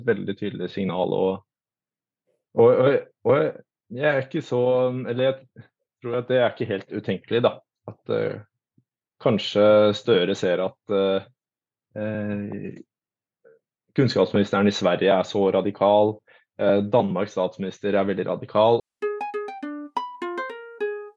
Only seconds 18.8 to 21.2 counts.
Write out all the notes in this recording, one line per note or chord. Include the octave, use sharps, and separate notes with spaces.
G#4
G#5
G#4
G5
D4
B5
F4
C5
A#4
G#4